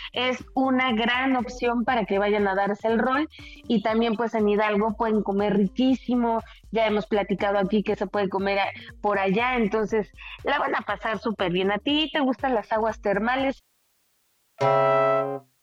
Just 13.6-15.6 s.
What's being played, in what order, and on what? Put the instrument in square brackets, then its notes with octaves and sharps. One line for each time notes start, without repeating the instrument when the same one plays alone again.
[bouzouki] C#3 C4 [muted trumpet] E5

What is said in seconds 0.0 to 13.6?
es una gran opción para que vayan a darse el rol y también pues en Hidalgo pueden comer riquísimo. Ya hemos platicado aquí que se puede comer por allá, entonces la van a pasar súper bien. ¿A ti te gustan las aguas termales?